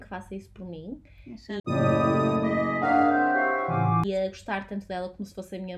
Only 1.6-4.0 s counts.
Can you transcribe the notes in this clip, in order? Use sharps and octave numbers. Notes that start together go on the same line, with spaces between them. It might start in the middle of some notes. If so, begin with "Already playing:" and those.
F#1 A2 G4 D5 D#6
G#4 D#5 E5 D6
A#3 D4 C#5 D#5 F5 F#5
C4 E5 G6
E4 G4 C#5 F5 C#6
A2 C#3 E3 F4 G#5 D6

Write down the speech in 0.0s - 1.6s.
que faça isso por mim Exato.